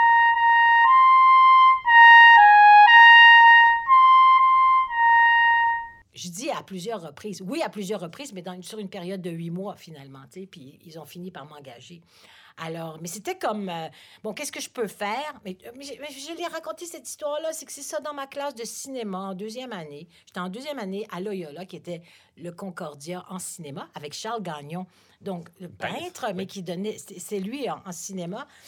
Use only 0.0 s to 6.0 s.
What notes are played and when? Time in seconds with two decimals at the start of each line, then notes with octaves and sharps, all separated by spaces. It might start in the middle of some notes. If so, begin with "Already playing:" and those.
Already playing: A#5
0.35 A#5
0.85 C6
1.87 A#5
2.37 G#5
2.87 A#5
3.89 C6
4.39 C6
4.90 A#5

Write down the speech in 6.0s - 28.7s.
Je dis à plusieurs reprises, oui, à plusieurs reprises, mais sur une période de huit mois, finalement, puis ils ont fini par m'engager. Alors, mais c'était comme, euh, bon, qu'est-ce que je peux faire? Mais, euh, mais, je, l'ai raconté cette histoire-là, c'est que c'est ça dans ma classe de cinéma en deuxième année. J'étais en deuxième année à Loyola, qui était le Concordia en cinéma, avec Charles Gagnon, donc le peintre, mais qui donnait, c'est lui en, en cinéma.